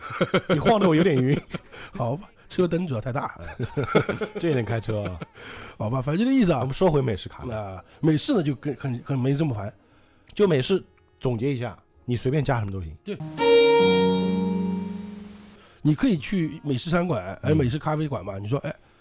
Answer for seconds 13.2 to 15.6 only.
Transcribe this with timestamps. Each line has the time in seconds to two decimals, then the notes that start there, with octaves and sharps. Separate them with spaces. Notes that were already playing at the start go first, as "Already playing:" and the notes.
Already playing: D#3
13.38 C#4 A#4
13.80 F#2
14.22 G#3